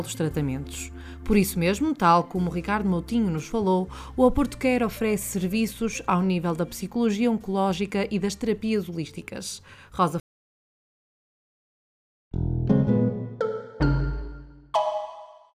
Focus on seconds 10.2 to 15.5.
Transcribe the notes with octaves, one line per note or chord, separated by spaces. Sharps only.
E1
C#3 F#3 G#3 C4
A#2 G#3 B3
A4
G#1 C#3 D4 F6
D#5 G#5 B5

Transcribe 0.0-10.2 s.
dos tratamentos. Por isso mesmo, tal como Ricardo Moutinho nos falou, o Oporto Care oferece serviços ao nível da psicologia oncológica e das terapias holísticas. Rosa